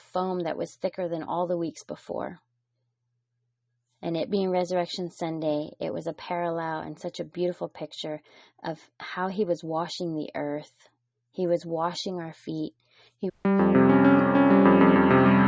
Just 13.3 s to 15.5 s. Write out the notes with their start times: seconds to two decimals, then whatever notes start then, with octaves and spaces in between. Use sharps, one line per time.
13.45 G3
13.59 F2
13.75 C3
13.89 C#4
14.04 C#4
14.19 C#4
14.35 C#4
14.50 G3
14.65 F2
14.81 F2
14.96 F2
15.10 C3
15.25 G3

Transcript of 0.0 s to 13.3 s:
foam that was thicker than all the weeks before. And it being Resurrection Sunday, it was a parallel and such a beautiful picture of how he was washing the earth. He was washing our feet. He